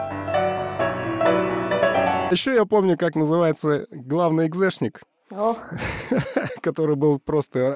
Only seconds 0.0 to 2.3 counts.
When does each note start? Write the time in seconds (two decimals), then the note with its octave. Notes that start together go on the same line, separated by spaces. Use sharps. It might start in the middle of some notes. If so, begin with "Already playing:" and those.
Already playing: G1 E5 G5
0.10 G2
0.28 E5
0.34 F#3 D5 F#5
0.57 G1
0.79 B1 C#5 E5
1.03 A2
1.21 E5
1.25 F#3 B4 D5
1.49 B1
1.71 G3 B4 D5
1.83 C#5 E5
1.94 F#2 E5 G5
2.06 F#5 A5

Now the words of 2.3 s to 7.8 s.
еще я помню, как называется главный экзешник, который был просто